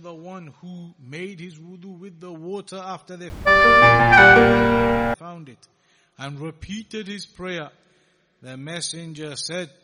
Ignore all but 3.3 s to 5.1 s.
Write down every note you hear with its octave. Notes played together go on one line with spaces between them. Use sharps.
G3 D5
A#3
A#2
A#2
G5
G3 F#5
A#3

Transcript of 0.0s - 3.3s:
the one who made his wudu with the water after they